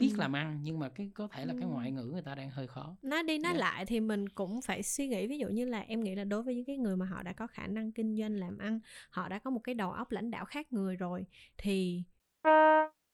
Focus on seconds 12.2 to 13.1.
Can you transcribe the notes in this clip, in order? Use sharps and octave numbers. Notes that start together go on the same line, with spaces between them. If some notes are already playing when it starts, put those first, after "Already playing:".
D#4